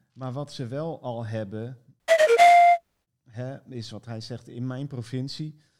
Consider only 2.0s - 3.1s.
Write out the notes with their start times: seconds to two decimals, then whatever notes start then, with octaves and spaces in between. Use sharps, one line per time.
2.09 E5
2.18 D#5
2.28 A#4
2.38 F5